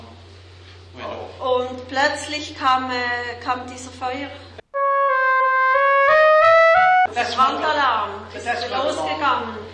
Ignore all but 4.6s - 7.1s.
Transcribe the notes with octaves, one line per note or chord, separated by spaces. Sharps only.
C#5
C5
C5
C#5
D#5
E5
F#5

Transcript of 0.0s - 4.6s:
Und plötzlich kam, äh, kam dieser Feuer,